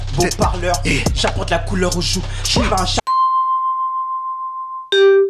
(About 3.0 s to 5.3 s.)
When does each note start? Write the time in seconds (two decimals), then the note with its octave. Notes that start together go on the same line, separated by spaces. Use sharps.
3.07 C6
4.92 G4